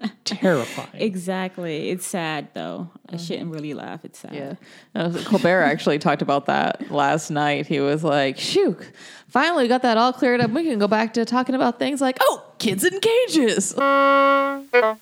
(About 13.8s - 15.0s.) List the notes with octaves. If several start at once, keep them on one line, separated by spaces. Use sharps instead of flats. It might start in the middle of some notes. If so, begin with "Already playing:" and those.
Already playing: C#4
B3
A3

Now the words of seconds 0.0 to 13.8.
Terrifying. exactly. It's sad though. I shouldn't really laugh. It's sad. Yeah. Uh, Colbert actually talked about that last night. He was like, shoot, finally got that all cleared up. We can go back to talking about things like, oh, kids in cages.